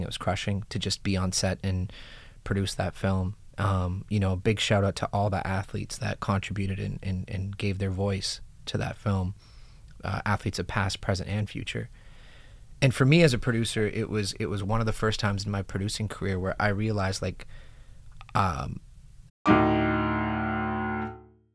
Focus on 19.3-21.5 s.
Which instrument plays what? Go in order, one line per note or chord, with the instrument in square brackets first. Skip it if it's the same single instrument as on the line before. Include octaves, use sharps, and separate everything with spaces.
[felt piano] D2 A2 D#4 D6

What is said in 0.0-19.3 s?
It was crushing to just be on set and produce that film. Um, you know, a big shout out to all the athletes that contributed and, and, and gave their voice to that film. Uh, athletes of past, present, and future. And for me as a producer, it was it was one of the first times in my producing career where I realized like, um,